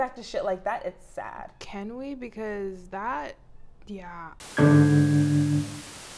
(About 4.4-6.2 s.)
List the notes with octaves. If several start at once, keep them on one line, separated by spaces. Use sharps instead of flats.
G#2 D3 D4 G6 G#6